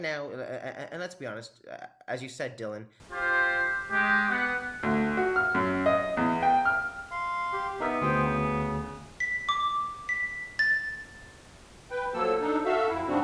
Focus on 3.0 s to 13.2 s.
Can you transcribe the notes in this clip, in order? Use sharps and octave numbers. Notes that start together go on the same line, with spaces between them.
F4 G4 C5
G#3 G4
B3 F#5
D2
F#4
F6
F#2
D#5
E2
G5
F6
F5 C6
G4
B3 D#4 A#4 E5
D2 G#4 C5 G5
C#3
B6
D6
B6
A6
B4 G5
F3 F#3 A#3 A4 E6
D4 D#4 A4
F#4 A4 E5 F5 E6
F2 E4
G#2 C#3 G3 C4 D4 F#4